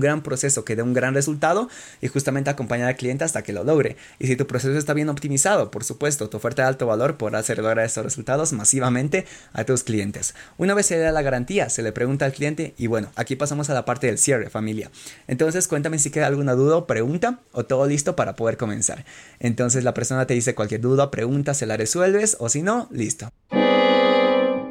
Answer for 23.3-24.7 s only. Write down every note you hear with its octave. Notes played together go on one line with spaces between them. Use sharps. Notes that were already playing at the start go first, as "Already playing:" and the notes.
G3 B3 C4 D#4 G#4 B4 D5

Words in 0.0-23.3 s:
gran proceso que dé un gran resultado y justamente acompañar al cliente hasta que lo logre. Y si tu proceso está bien optimizado, por supuesto, tu oferta de alto valor podrá hacer lograr estos resultados masivamente a tus clientes. Una vez se da la garantía, se le pregunta al cliente y bueno, aquí pasamos a la parte del cierre, familia. Entonces, cuéntame si queda alguna duda o pregunta o todo listo para poder comenzar. Entonces, la persona te dice cualquier duda, pregunta, se la resuelves o si no, listo.